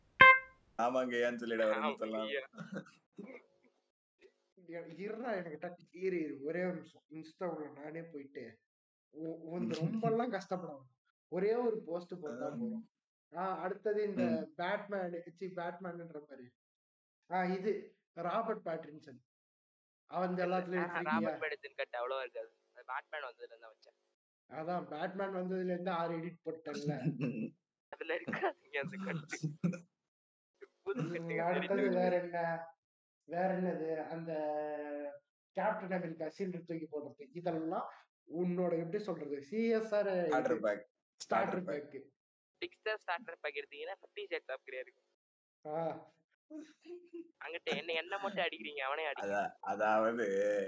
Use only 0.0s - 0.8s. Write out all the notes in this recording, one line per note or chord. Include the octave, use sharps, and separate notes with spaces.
C5